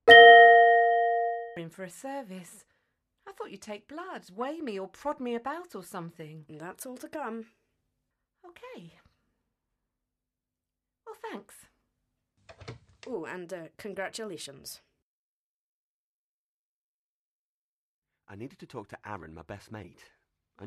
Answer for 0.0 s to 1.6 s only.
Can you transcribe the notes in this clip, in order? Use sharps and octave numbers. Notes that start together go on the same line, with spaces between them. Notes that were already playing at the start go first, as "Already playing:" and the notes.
A#4 F5 A#6 G7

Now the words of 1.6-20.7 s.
in for a service. I thought you'd take blood, weigh me, or prod me about or something. That's all to come. Okay. Well, thanks. Oh, and uh, congratulations. I needed to talk to Aaron, my best mate. I